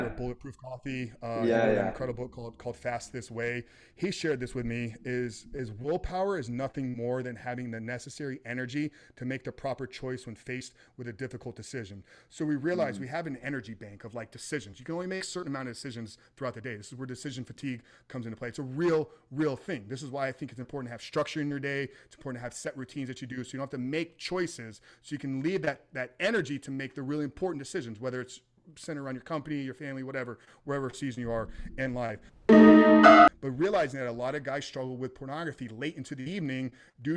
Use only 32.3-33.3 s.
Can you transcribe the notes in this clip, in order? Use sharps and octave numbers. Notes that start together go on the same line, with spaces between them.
A3 D#4
E5 F5 D#6 E6 F#6